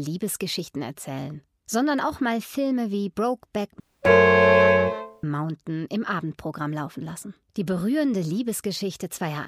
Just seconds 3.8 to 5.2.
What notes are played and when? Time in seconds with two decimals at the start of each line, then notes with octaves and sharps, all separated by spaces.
4.05 F#2 A3 C5 C#5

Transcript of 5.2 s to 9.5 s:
Mountain im Abendprogramm laufen lassen. Die berührende Liebesgeschichte zweier